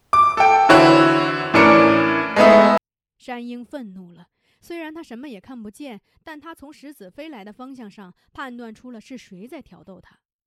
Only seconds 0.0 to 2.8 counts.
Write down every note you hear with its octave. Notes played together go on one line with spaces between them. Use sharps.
D6
A4 G5
D3 E3 C4 E4 F#4 C#5
A2 E3 C#4 D4 A#4 C#7
G#3 A3 B3 D#4 E5